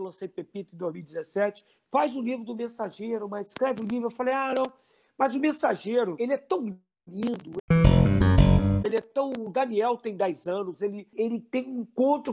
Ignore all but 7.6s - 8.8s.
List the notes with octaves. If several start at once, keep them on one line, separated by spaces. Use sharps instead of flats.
E3
F1
G2
F#2
F#1
G2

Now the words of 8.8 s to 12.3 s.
ele é tão. O Daniel tem 10 anos, ele, ele tem um encontro